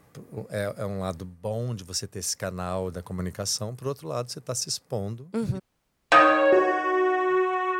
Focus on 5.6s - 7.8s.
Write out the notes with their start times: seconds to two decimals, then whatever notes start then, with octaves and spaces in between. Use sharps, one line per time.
6.12 D#3 C#5
6.52 F#4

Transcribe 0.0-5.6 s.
É, é um lado bom de você ter esse canal da comunicação, por outro lado, você está se expondo uhum.